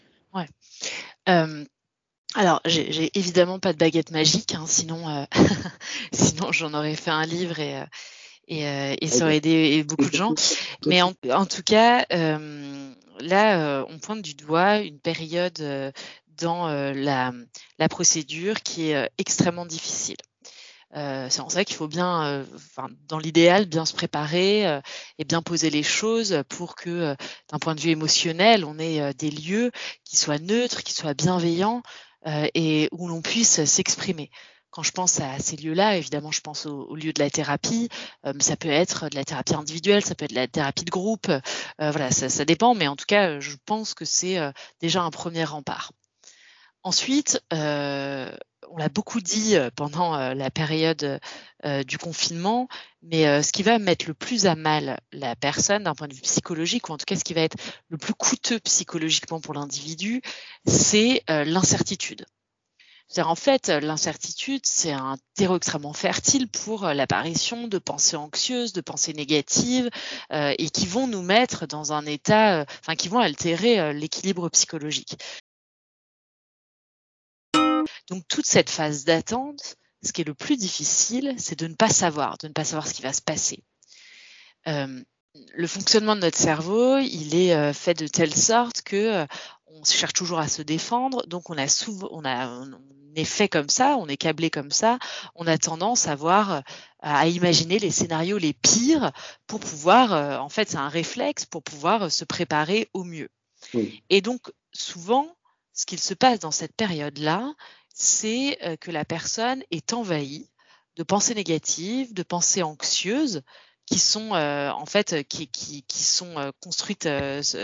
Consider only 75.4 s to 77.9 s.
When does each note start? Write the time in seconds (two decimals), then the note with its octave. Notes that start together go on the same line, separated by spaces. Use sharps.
77.54 C4 D#4 D#6